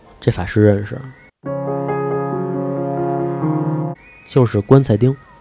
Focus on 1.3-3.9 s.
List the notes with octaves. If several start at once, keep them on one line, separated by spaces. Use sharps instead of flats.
C#3 F3 C#4
G#4
G#4
G#4
F#3
C#4
F4
F4
F4
D#3
D#3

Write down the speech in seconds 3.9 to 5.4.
就是棺材钉。